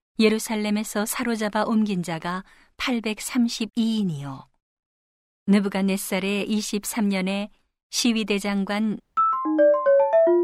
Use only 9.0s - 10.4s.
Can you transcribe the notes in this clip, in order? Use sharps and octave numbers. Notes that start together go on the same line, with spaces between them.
E6
C6
D#4
D5
C6
C#5
A5
E5
F4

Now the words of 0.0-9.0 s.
예루살렘에서 사로잡아 옮긴 자가 832인이요. 느부갓네살의 23년에 시위대장관